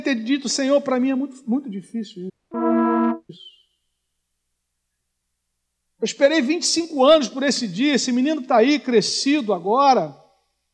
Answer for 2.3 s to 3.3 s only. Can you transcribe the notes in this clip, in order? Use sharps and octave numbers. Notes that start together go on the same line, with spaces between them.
A#3 E4